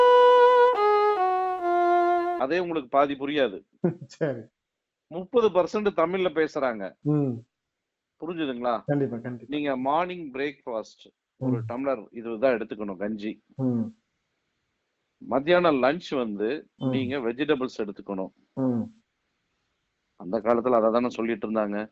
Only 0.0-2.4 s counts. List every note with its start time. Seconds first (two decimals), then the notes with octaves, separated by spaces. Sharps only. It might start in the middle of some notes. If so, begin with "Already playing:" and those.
Already playing: B4
0.76 G#4
1.19 F#4
1.62 F4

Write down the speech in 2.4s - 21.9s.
அதே உங்களுக்கு பாதி புரியாது. சரி. முப்பது பர்சன்ட் தமிழ்ல பேசுறாங்க. புரிஞ்சுதுங்களா? நீங்க மார்னிங் பிரேக்ஃபாஸ்ட் ஒரு டம்ளர் இதுதான் எடுத்துக்கணும் கஞ்சி. மத்தியானம் லஞ்ச் வந்து. நீங்க வெஜிடபிள்ஸ் எடுத்துக்கணும். அந்த காலத்துல அதை தானே சொல்லிட்டு இருந்தாங்க.